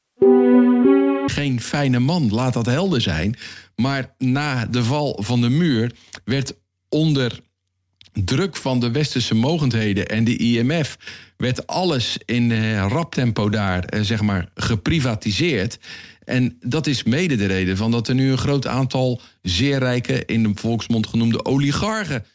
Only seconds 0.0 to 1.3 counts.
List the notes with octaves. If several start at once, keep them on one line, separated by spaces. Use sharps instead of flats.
B3 G4
C#5
C#4 G4